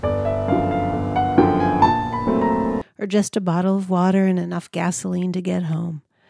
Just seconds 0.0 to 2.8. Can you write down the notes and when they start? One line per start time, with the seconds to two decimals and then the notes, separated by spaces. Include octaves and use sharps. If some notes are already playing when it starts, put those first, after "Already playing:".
0.03 G1 D5
0.25 E5
0.48 F#2 D3 F3 F5
0.71 F5
0.92 G1
1.16 F#5
1.38 F#2 D3 F3 G5
1.60 G#5
1.82 A#1 A5
2.13 B5
2.27 A#2 F#3 A3 C4
2.41 A#5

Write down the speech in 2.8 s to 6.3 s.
or just a bottle of water and enough gasoline to get home.